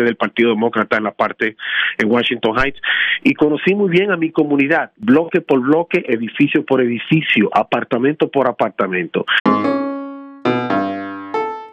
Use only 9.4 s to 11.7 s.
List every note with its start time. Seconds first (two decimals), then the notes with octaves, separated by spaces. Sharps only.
9.46 G#2
9.64 C#4
10.45 B2
10.70 G2
11.34 A4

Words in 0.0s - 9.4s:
del Partido Demócrata en la parte en Washington Heights y conocí muy bien a mi comunidad, bloque por bloque, edificio por edificio, apartamento por apartamento.